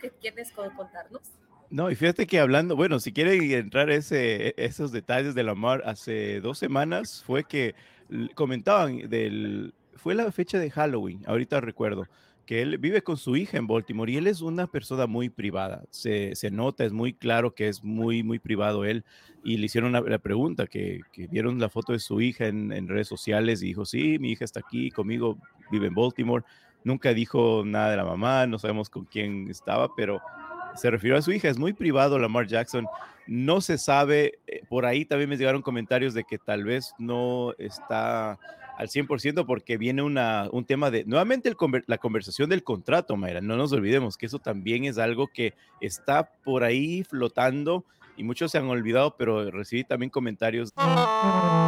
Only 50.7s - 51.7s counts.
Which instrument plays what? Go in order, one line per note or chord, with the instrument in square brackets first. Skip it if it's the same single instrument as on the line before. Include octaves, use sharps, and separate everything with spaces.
[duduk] E3 [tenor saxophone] C#4
[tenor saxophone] C4
B3
A3
[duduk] G3
F#3
F3
E3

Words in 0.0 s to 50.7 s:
que quieres contarnos? No, y fíjate que hablando, bueno, si quieren entrar ese, esos detalles de Lamar, hace dos semanas fue que comentaban del, fue la fecha de Halloween, ahorita recuerdo, que él vive con su hija en Baltimore y él es una persona muy privada. Se, se nota, es muy claro que es muy, muy privado él. Y le hicieron la, pregunta, que, que, vieron la foto de su hija en, en, redes sociales y dijo, sí, mi hija está aquí conmigo, vive en Baltimore. Nunca dijo nada de la mamá, no sabemos con quién estaba, pero se refirió a su hija. Es muy privado Lamar Jackson. No se sabe, eh, por ahí también me llegaron comentarios de que tal vez no está al 100% porque viene una, un tema de, nuevamente la conversación del contrato, Mayra, no nos olvidemos que eso también es algo que está por ahí flotando y muchos se han olvidado, pero recibí también comentarios